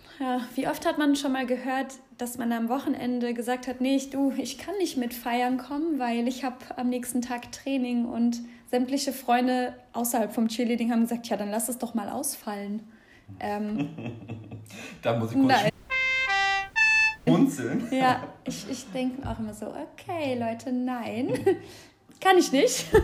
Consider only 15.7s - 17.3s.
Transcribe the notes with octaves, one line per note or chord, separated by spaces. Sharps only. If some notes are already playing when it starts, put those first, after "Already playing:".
C5
G4
A5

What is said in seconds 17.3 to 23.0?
schmunzeln. Ja, ich, ich denke auch immer so, okay, Leute, nein, kann ich nicht.